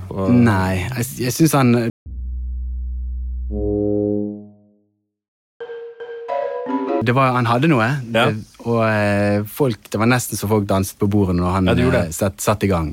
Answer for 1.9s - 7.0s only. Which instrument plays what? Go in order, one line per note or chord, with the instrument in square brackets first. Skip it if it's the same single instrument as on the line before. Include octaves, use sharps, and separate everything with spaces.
[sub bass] B1
[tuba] G#2
[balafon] A#4
A#4
C#5 D5 E5 F5 B5
B4
C4 C#4 G4 B5
E4 F4 G#4 C#5 F5